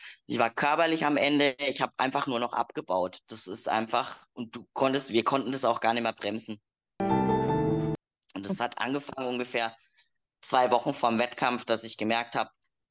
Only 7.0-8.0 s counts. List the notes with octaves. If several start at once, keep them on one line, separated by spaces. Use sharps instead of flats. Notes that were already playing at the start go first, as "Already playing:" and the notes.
Already playing: A2 G3 G5
C2 A5
A3 A5
D#2 A5
A2